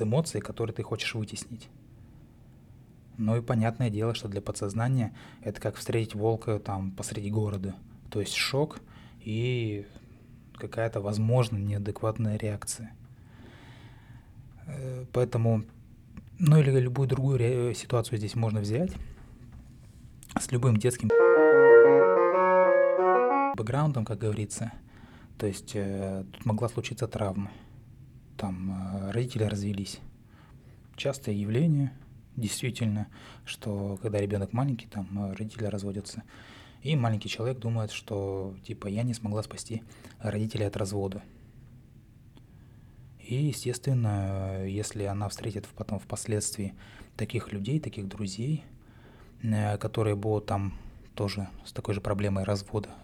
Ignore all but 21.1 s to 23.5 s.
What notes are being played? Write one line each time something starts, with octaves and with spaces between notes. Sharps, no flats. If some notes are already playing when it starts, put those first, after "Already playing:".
Already playing: A#4
F3
D#3
C#3
A#2
C#3
F#3
F3
F#3 C#5
F3
F#3 F#4
B3
C#4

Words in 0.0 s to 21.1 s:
эмоцией, которые ты хочешь вытеснить? Ну и понятное дело, что для подсознания это как встретить волка там посреди города. То есть шок и какая-то, возможно, неадекватная реакция. Э, поэтому, ну или любую другую ситуацию здесь можно взять с любым детским